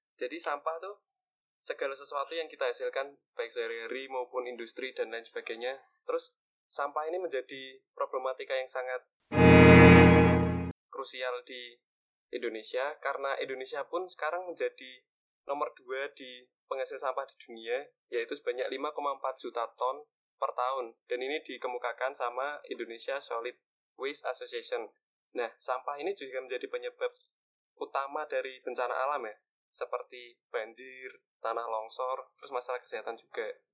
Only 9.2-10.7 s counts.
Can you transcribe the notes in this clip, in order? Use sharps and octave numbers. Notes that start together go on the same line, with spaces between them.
F2 B2 D#3 G#3